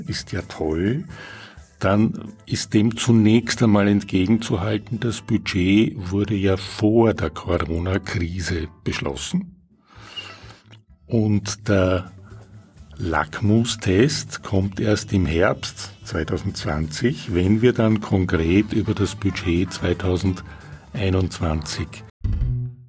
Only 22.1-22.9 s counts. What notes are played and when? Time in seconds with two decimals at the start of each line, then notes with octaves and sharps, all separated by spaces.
22.24 G#2
22.33 E2
22.41 B2